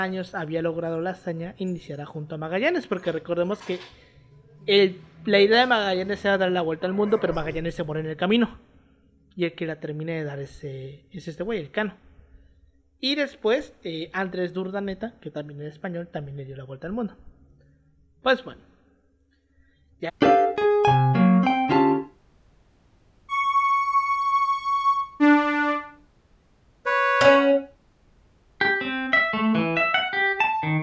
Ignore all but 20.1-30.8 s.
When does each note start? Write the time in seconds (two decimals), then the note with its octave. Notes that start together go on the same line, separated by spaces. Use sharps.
20.22 D4 G4 A4 B4 E5 F5
20.58 G#4
20.85 C3 G#5
21.15 F#3 A#3
21.43 C4 G5
21.69 D3 C#4 F4 G4 G#5 A5
23.29 C#6
25.20 D4
26.86 B4 C#5
27.21 C#4 F#5
28.61 G4
28.81 C4
29.13 E5
29.33 A3
29.55 E3
29.77 E5
29.94 F#5
30.13 G4
30.40 A5
30.63 D#3